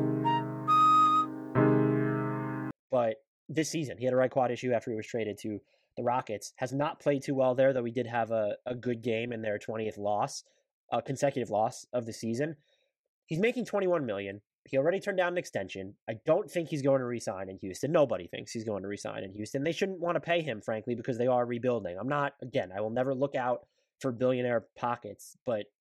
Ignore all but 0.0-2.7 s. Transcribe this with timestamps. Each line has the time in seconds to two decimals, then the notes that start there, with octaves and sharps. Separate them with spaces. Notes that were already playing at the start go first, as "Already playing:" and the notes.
Already playing: C3 D#3 G#3
0.24 A#5
0.67 D#6
1.55 C3 D#3 G#3